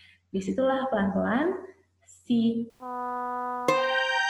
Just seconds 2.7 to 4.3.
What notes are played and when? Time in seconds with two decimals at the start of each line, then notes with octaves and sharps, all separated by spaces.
2.82 B3
3.68 C5 G5 A#5 G6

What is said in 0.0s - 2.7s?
di situlah pelan-pelan si